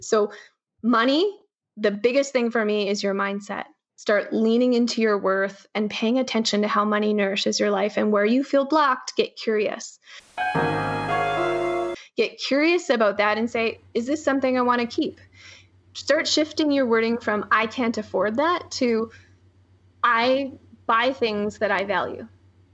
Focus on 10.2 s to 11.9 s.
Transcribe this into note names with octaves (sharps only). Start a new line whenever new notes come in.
F#5 G#5 G6
G#1 A#3 C#4 F#4 D#5
G#4 C#5 F5 F#5
F4 E5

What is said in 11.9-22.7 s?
Get curious about that and say is this something i want to keep? Start shifting your wording from i can't afford that to i buy things that I value.